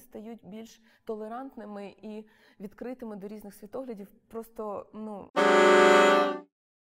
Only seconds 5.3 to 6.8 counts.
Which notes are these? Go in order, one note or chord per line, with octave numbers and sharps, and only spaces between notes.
F#3 G#3 C4 D4 F#4 G4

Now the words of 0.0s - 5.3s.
стають більш толерантними і відкритими до різних світоглядів, просто ну,